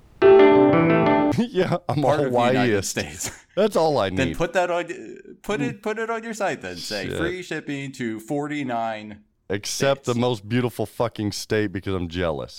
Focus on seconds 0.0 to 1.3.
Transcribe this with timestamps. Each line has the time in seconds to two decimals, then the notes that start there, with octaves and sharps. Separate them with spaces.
0.22 A3 G4
0.39 D4
0.55 C3
0.73 E3
0.90 A3
1.06 D4